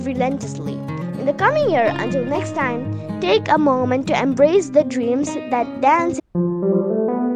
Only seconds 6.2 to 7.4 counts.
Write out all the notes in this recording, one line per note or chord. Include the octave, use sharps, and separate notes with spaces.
F3
G3
F3
G3
A3
B3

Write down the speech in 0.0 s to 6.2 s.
relentlessly. The coming year, until next time, Take a moment to embrace the dreams that dance